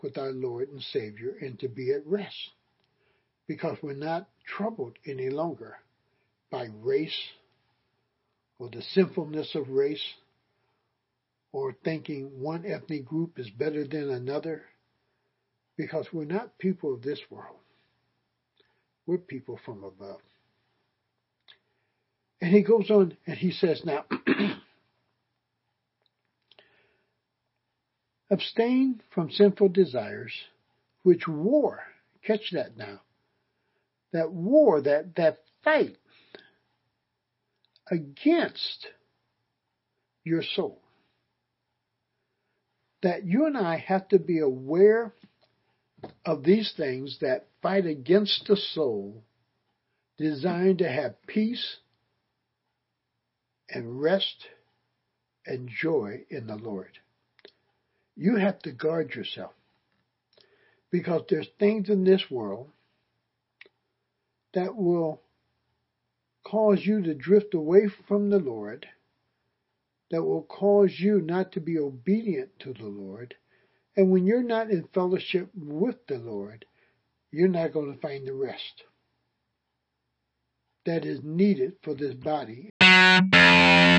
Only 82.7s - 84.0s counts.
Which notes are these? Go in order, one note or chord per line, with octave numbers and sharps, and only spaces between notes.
F#3
F2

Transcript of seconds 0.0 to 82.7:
with our Lord and Savior and to be at rest because we're not troubled any longer by race or the sinfulness of race or thinking one ethnic group is better than another because we're not people of this world. We're people from above. And he goes on and he says, now, Abstain from sinful desires which war, catch that now, that war, that, that fight against your soul. That you and I have to be aware of these things that fight against the soul, designed to have peace and rest and joy in the Lord. You have to guard yourself because there's things in this world that will cause you to drift away from the Lord, that will cause you not to be obedient to the Lord. And when you're not in fellowship with the Lord, you're not going to find the rest that is needed for this body